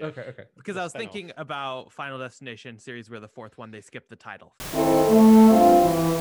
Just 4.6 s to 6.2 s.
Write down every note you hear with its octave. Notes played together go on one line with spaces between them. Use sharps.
D#3 C4 E4 A4 C5
A3
G2 C4 F4
E3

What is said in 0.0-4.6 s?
Okay, okay. Because The I was spin-off. thinking about Final Destination series where the fourth one they skipped the title.